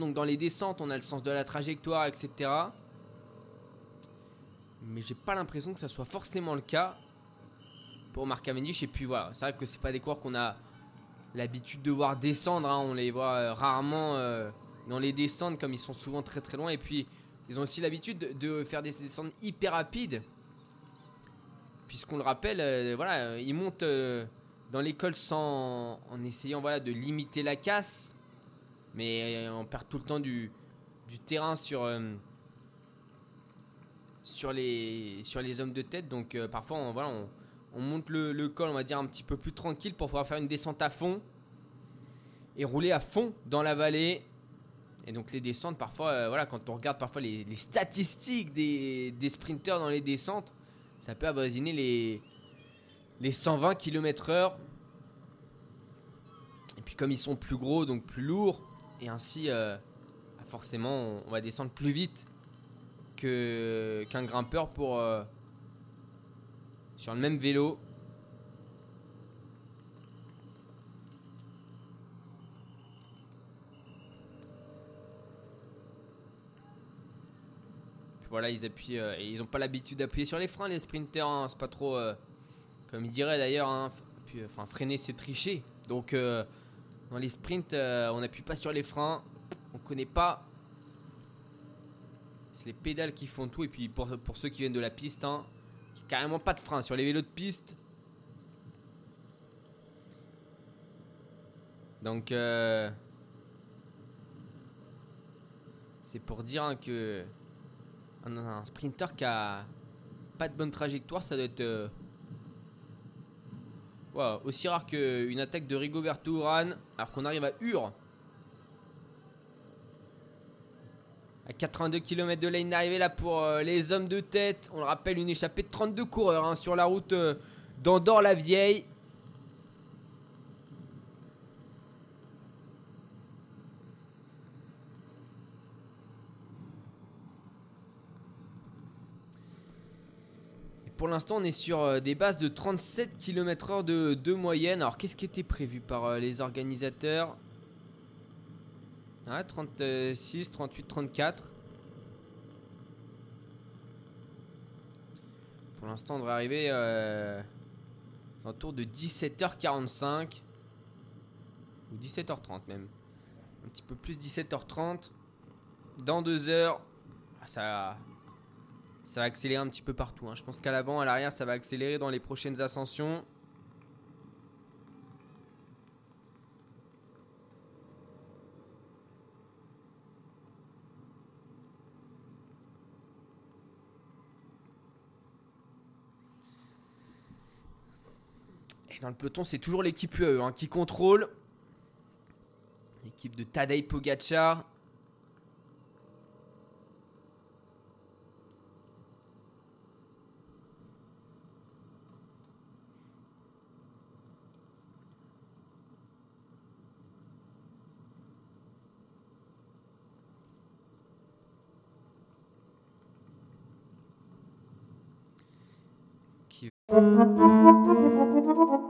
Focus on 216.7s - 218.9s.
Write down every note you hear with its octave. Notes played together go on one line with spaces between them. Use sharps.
G#3 A3
A#3
A3 E4
E4
A#3 F4
D4
C#4
D4
D#4
E4
C#4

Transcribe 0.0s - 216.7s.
Donc dans les descentes, on a le sens de la trajectoire, etc. Mais j'ai pas l'impression que ça soit forcément le cas pour Mark Cavendish. Et puis voilà, c'est vrai que c'est pas des coureurs qu'on a l'habitude de voir descendre. hein. On les voit euh, rarement euh, dans les descentes comme ils sont souvent très très loin. Et puis ils ont aussi l'habitude de, faire des descentes hyper rapides. Puisqu'on le rappelle, euh, voilà, ils montent dans l'école sans en essayant de limiter la casse, mais on perd tout le temps du, du terrain sur sur les hommes de tête. Donc euh, parfois on, voilà on, on monte le, col, on va dire un petit peu plus tranquille pour pouvoir faire une descente à fond et rouler à fond dans la vallée. Et donc les descentes, parfois, euh, voilà, quand on regarde parfois les, statistiques des, des sprinteurs dans les descentes, ça peut avoisiner les, les 120 km/h. Et puis comme ils sont plus gros, donc plus lourds, et ainsi, euh, bah, forcément, on va descendre plus vite qu'un grimpeur pour euh, sur le même vélo. Voilà, ils appuient euh, et ils ont pas l'habitude d'appuyer sur les freins, les sprinters. hein, c'est pas trop, euh, comme ils diraient d'ailleurs. hein, puis, enfin, freiner, c'est tricher. Donc, dans les sprints, on n'appuie pas sur les freins. On connaît pas. C'est les pédales qui font tout. Et puis pour, ceux qui viennent de la piste, hein, carrément pas de frein sur les vélos de piste. Donc, euh, c'est pour dire hein, que un, sprinter qui a pas de bonne trajectoire, ça doit être euh, aussi rare qu'une attaque de Rigoberto Urán, alors qu'on arrive à Ur. À 82 km de ligne d'arrivée là pour euh, les hommes de tête. On le rappelle, une échappée de 32 coureurs hein, sur la route euh, d'Andorre-la-Vieille. Pour l'instant, on est sur euh, des bases de 37 km/h de, de moyenne. Alors, qu'est-ce qui était prévu par les organisateurs? Ah, 36, 38, 34. Pour l'instant, on devrait arriver euh, autour de 17h45 ou 17h30 même. Un petit peu plus 17h30. Dans deux heures, ah, ça, ça va accélérer un petit peu partout. hein. Je pense qu'à l'avant, à l'arrière, ça va accélérer dans les prochaines ascensions. Dans le peloton, c'est toujours l'équipe UAE hein, qui contrôle. L'équipe de Tadej Pogacar. Qui